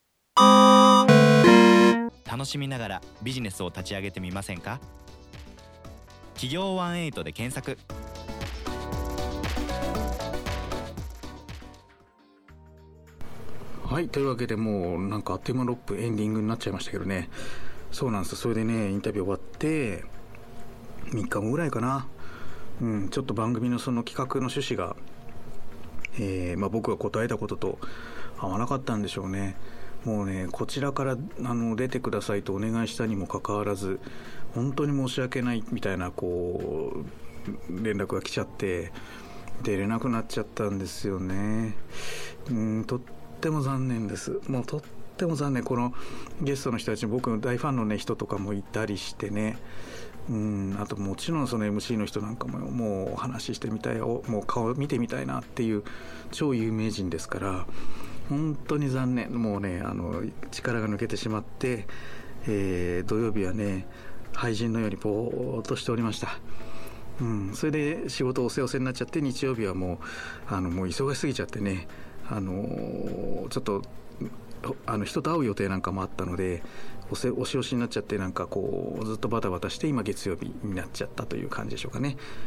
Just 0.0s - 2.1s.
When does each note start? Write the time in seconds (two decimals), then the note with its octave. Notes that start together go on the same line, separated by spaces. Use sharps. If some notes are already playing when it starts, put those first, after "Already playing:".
0.37 G#3 C4 B5 D6 D#6
1.08 D3 A3 B4
1.44 G3 A#3 F4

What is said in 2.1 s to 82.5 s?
楽しみながらビジネスを立ち上げてみませんか？企業18で検索。はいというわけでもうなんかあっという間6分エンディングになっちゃいましたけどね。そうなんです。それでねインタビュー終わって 3日後ぐらいかな。うんちょっと番組のその企画の趣旨がえーまあ、僕が答えたことと合わなかったんでしょうね。もうねこちらからあの出てくださいとお願いしたにもかかわらず本当に申し訳ないみたいなこう連絡が来ちゃって出れなくなっちゃったんですよね。うんとっても残念です。もうとっても残念。このゲストの人たち僕の大ファンの、ね、人とかもいたりしてね。うんあともちろんその MC の人なんかももうお話ししてみたいもう顔見てみたいなっていう 超有名人ですから本当に残念。もうねあの力が抜けてしまって、えー、土曜日はね廃人のようにぼーっとしておりました。うん、それで仕事おせおせになっちゃって日曜日はもうあのもう忙しすぎちゃってねあのー、ちょっとあの人と会う予定なんかもあったので押せ押し押しになっちゃってなんかこうずっとバタバタして今月曜日になっちゃったという感じでしょうかね、